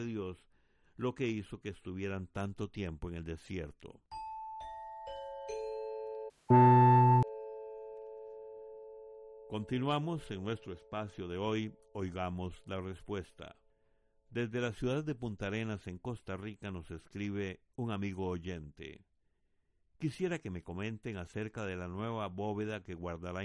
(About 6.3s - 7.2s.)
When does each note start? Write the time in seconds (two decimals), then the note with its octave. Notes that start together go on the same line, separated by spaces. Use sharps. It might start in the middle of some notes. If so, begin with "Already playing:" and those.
6.50 B2 A5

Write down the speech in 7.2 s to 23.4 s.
Continuamos en nuestro espacio de hoy, oigamos la respuesta. Desde la ciudad de Punta Arenas, en Costa Rica, nos escribe un amigo oyente. Quisiera que me comenten acerca de la nueva bóveda que guardará